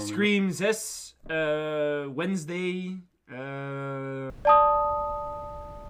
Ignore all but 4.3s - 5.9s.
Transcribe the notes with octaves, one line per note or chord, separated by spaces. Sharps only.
D5 A5 D#6